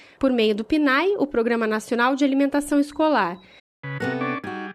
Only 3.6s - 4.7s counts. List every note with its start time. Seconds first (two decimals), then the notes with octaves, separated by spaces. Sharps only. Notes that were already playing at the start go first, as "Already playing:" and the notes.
3.84 C#3 B4
4.00 C3 B3 F#4 A4 A#4
4.21 C#4 D4 D5
4.44 G3 D#4 F#4 G#4